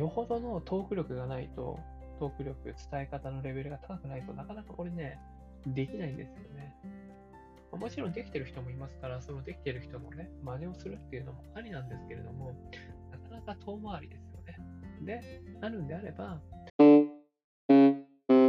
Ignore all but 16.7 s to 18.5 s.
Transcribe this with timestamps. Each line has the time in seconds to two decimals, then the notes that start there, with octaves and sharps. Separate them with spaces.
16.79 D3
17.69 C#3
18.29 C3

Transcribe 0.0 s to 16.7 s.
よほどのトーク力がないと、トーク力、伝え方のレベルが高くないとなかなかこれね、できないんですよね。もちろんできてる人もいますから、そのできてる人のね、真似をするっていうのもありなんですけれども、なかなか遠回りですよね。で、なるんであれば、